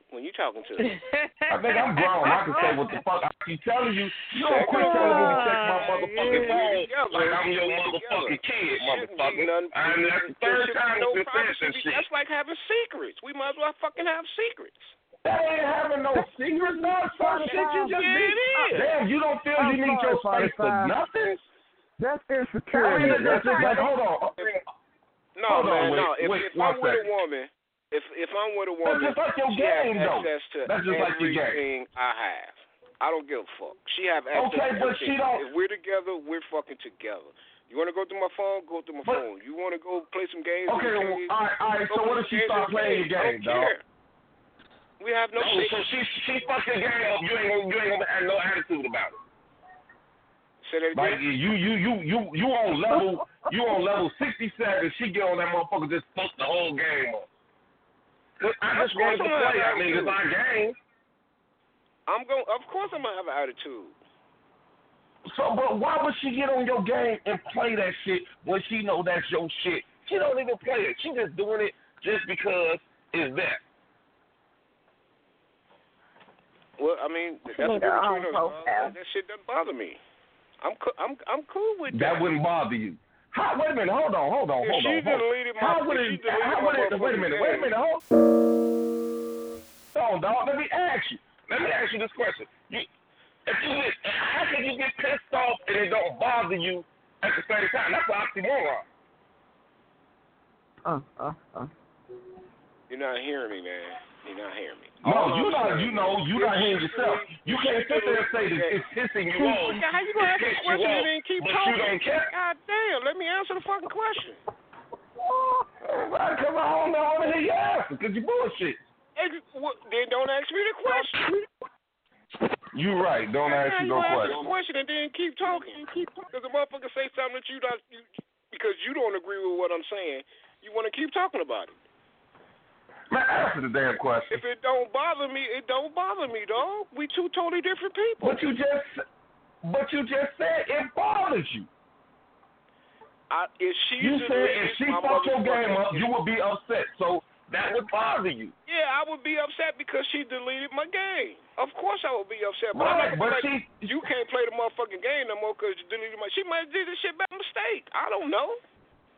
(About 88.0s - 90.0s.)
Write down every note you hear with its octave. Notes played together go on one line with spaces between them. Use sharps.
A#3 E4 C#5 D5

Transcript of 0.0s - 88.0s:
when you're talking to me. I think I'm grown. I can say what the fuck I keep telling you. You don't quit telling me to check my motherfucking phone like I'm your motherfucking kid, motherfucker. And that's the third time no you said shit. That's like having secrets. We might as well fucking have secrets. That ain't having no secrets, no some shit you just need. Damn, you don't feel I'm you need your sorry, space for nothing? That's I insecurity. mean, that's That's just like, hold on. No, Hold on, wait, no. If, wait, if one I'm with a second. woman, if if I'm with a woman, That's woman, just like your she has game, though. access to That's just like your game. everything I have. I don't give a fuck. She have access Okay, to but everything. she don't- If we're together, we're fucking together. You want to go through my phone? Go through my But- phone. You want to go play some games? Okay, well, all right, all right. So what if she games start playing me. your game, dog? care. We have no No, so she she fucked your game up. You ain't gonna you ain't gonna have no attitude about it. Say that Like you you you you you on level you on level sixty seven. She get on that motherfucker just fuck the whole game up. I just wanted to play. I mean, it's our game. I'm going. Of course, I'm gonna have an attitude. So, but why would she get on your game and play that shit when she know that's your shit? She don't even play it. She just doing it just because it's that. Well, I mean, that's need the her difference own between us. profile. That shit doesn't bother me. I'm co- I'm I'm cool with That wouldn't bother you. How, wait a minute, hold on, hold on, If hold she on. Hold on. my- how would it, how would it, wait a motherfucking minute, wait a minute, hold